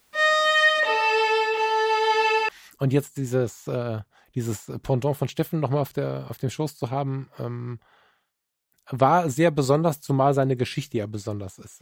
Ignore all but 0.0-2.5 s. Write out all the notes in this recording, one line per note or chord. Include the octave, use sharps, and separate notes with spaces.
D#5
A4
A4